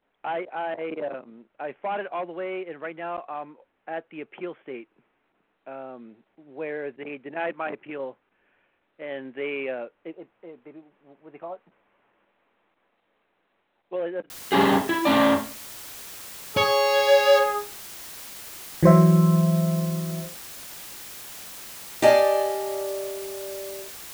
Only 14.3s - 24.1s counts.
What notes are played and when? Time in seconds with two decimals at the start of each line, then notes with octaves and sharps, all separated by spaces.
14.52 G3 A3 C#4 G4 G#4
14.89 E4
15.05 A3 C#4 D5
16.57 G#4 C#5
18.83 E3 F#3 C5 E5
22.02 G4 D5 D#5 F5 G#5 A5